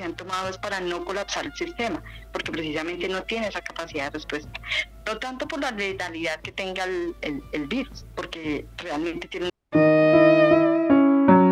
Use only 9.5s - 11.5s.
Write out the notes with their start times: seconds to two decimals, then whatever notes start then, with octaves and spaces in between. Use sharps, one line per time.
9.74 D#3 D#5
10.13 E4
10.51 E4
10.90 C#4
11.28 F#3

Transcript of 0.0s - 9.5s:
han tomado es para no colapsar el sistema, porque precisamente no tiene esa capacidad de respuesta. No tanto por la letalidad que tenga el, virus, porque realmente tiene